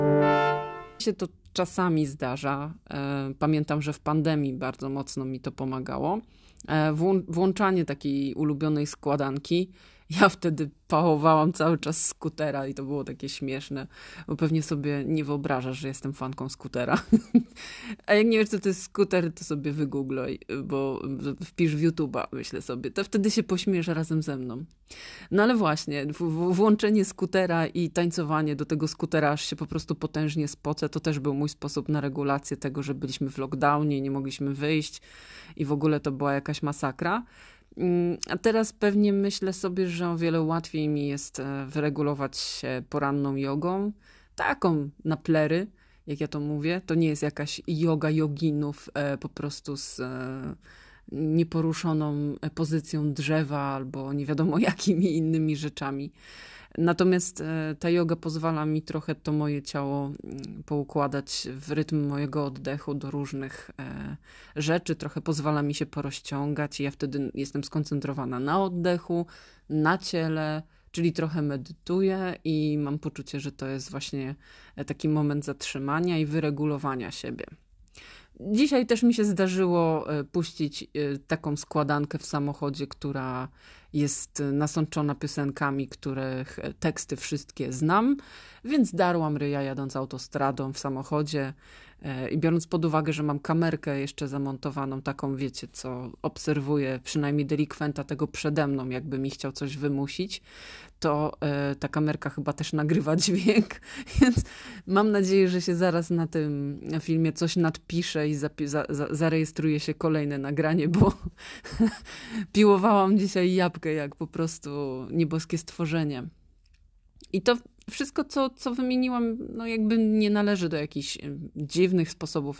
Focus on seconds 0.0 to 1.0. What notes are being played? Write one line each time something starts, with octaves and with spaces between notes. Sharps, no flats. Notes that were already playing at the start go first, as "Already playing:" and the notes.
Already playing: D3 G3 D4
F4 A4